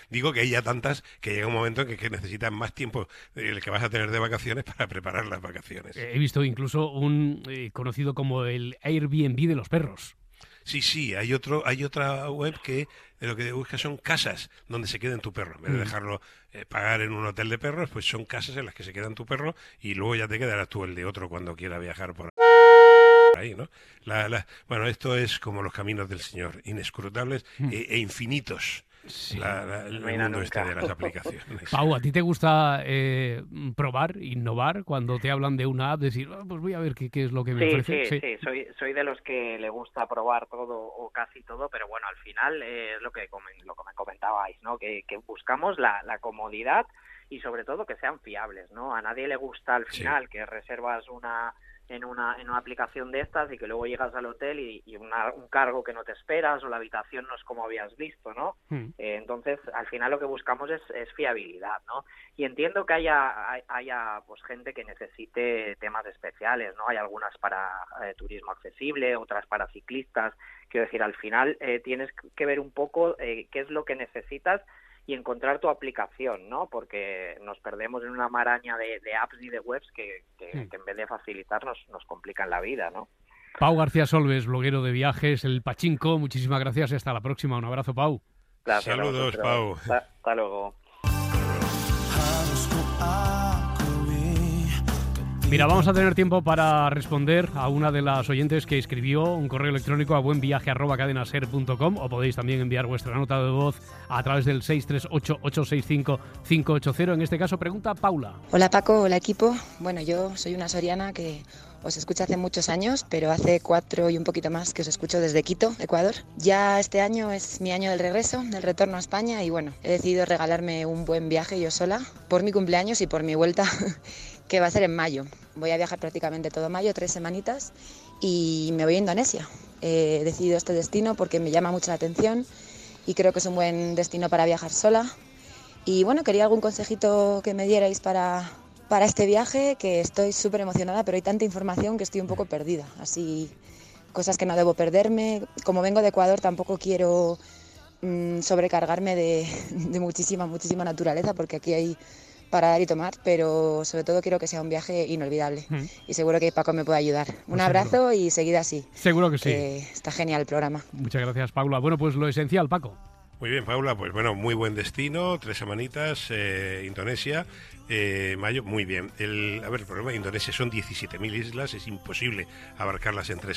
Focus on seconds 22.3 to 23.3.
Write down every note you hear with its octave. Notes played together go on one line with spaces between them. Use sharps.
A#4 F#5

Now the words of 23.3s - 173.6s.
ahí, ¿no? La, la- bueno, esto es como los caminos del Señor, inescrutables e, e infinitos. La- la- el Mira, mundo nunca. este de las aplicaciones. Pau, ¿a ti te gusta eh, probar, innovar cuando te hablan de una app? Decir, "Ah, pues voy a ver qué, qué es lo que me Sí, ofrece. sí, sí, soy, soy de los que le gusta probar todo o casi todo, pero bueno, al final eh, es lo que, comen- lo que me comentabais, ¿no? Que, que buscamos la, la comodidad y sobre todo que sean fiables, ¿no? A nadie le gusta al Sí. final que reservas una en una, en una aplicación de estas y que luego llegas al hotel y, y una- un cargo que no te esperas o la habitación no es como habías visto, ¿no? Mm. Eh, entonces, al final lo que buscamos es, es fiabilidad, ¿no? Y entiendo que haya, hay- haya pues gente que necesite temas especiales, ¿no? Hay algunas para eh, turismo accesible, otras para ciclistas. Quiero decir, al final eh, tienes que ver un poco eh, qué es lo que necesitas y encontrar tu aplicación, ¿no? Porque nos perdemos en una maraña de, de apps y de webs que, que- Sí. que en vez de facilitarnos nos complican la vida, ¿no? Pau García Solves, bloguero de viajes, el Pachinko, muchísimas gracias y hasta la próxima. Un abrazo, Pau. Gracias Saludos. Pau. Hasta, hasta luego. Mira, vamos a tener tiempo para responder a una de las oyentes que escribió un correo electrónico a buenviaje.cadenaser.com o podéis también enviar vuestra nota de voz a través del 638-865-580. En este caso, pregunta Paula. Hola Paco, hola equipo. Bueno, yo soy una soriana que os escucha hace muchos años, pero hace cuatro y un poquito más que os escucho desde Quito, Ecuador. Ya este año es mi año del regreso, del retorno a España y bueno, he decidido regalarme un buen viaje yo sola por mi cumpleaños y por mi vuelta, que va a ser en mayo. Voy a viajar prácticamente todo mayo, tres semanitas, y me voy a Indonesia. He decidido este destino porque me llama mucho la atención y creo que es un buen destino para viajar sola. Y bueno, quería algún consejito que me dierais para, para este viaje, que estoy súper emocionada, pero hay tanta información que estoy un poco perdida. Así, cosas que no debo perderme. Como vengo de Ecuador, tampoco quiero mm, sobrecargarme de, de muchísima, muchísima naturaleza, porque aquí hay para dar y tomar, pero sobre todo quiero que sea un viaje inolvidable. Mm. Y seguro que Paco me puede ayudar. Un Pues abrazo y seguida así. Seguro que sí. Que está genial el programa. Muchas gracias, Paula. Bueno, pues lo esencial, Paco. Muy bien, Paula, pues bueno, muy buen destino, tres semanitas, eh, Indonesia, eh, mayo, muy bien. El, a ver, el problema de Indonesia son 17.000 islas, es imposible abarcarlas en tres